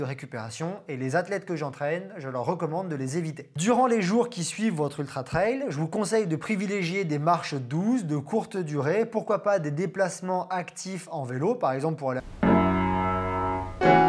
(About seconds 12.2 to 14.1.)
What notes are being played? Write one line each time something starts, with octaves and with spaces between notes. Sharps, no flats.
F#2 F#3 E4
E3 C#4 F#4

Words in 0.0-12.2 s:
de récupération et les athlètes que j'entraîne, je leur recommande de les éviter. Durant les jours qui suivent votre ultra trail, je vous conseille de privilégier des marches douces, de courte durée, pourquoi pas des déplacements actifs en vélo, par exemple pour aller